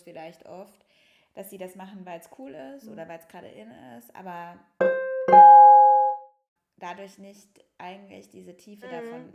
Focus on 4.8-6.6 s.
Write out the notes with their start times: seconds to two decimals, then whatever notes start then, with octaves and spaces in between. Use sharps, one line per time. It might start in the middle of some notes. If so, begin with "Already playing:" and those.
4.81 C5
5.28 C5 G#5